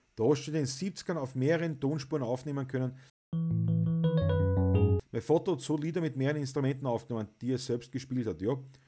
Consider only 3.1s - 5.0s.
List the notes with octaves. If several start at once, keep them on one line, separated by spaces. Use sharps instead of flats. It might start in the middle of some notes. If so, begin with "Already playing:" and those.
E3
A2
E3
E3
D#3 B4
F#2 C#5
B4
F#2
F#2
G#2 G#4